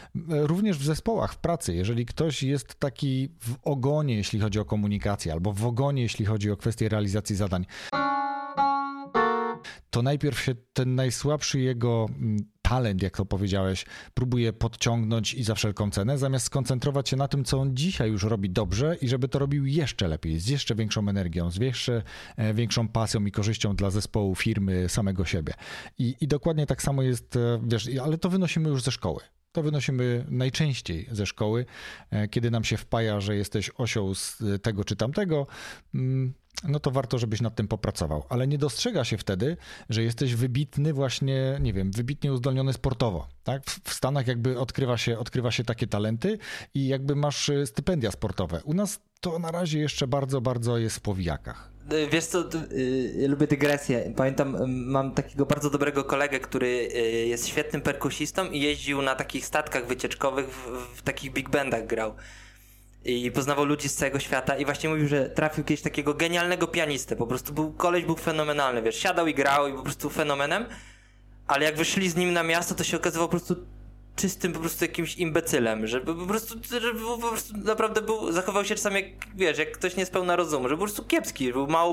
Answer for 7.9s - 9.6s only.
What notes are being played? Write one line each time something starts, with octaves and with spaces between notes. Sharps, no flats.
C#4 D4
C#4
A#3 F#4 A4 A5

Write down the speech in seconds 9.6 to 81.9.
to najpierw się ten najsłabszy jego mm, talent, jak to powiedziałeś, próbuje podciągnąć i za wszelką cenę, zamiast skoncentrować się na tym, co on dzisiaj już robi dobrze i żeby to robił jeszcze lepiej, z jeszcze większą energią, z jeszcze e, większą pasją i korzyścią dla zespołu, firmy, samego siebie. I, i dokładnie tak samo jest, e, wiesz, ale to wynosimy już ze szkoły. To wynosimy najczęściej ze szkoły, e, kiedy nam się wpaja, że jesteś osioł z tego czy tamtego mm, no to warto, żebyś nad tym popracował. Ale nie dostrzega się wtedy, że jesteś wybitny właśnie, nie wiem, wybitnie uzdolniony sportowo. Tak? W Stanach jakby odkrywa się, odkrywa się takie talenty i jakby masz y, stypendia sportowe. U nas to na razie jeszcze bardzo, bardzo jest w powijakach. Y, wiesz co, ja lubię dygresję. Pamiętam, mam takiego bardzo dobrego kolegę, który y, jest świetnym perkusistą i jeździł na takich statkach wycieczkowych, w, w takich big bandach grał i poznawał ludzi z całego świata i właśnie mówił, że trafił kiedyś takiego genialnego pianistę, po prostu był, koleś był fenomenalny, wiesz, siadał i grał i po prostu fenomenem, ale jak wyszli z nim na miasto, to się okazywał po prostu czystym po prostu jakimś imbecylem, że po prostu, że po prostu naprawdę był, zachował się czasami jak, wiesz, jak ktoś niespełna rozumu, że był po prostu kiepski, że był mało